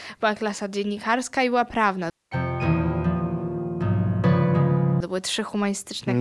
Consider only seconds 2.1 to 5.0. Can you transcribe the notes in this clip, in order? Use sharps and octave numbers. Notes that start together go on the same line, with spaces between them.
F2 C3 G5 C#7
D#1 E2 A#3 D#7
F3
B1 G#2
G1 C#3 F3 B4 C#5 D5
C#3 G#3 A#3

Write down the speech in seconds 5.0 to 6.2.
To były trzy humanistyczne No.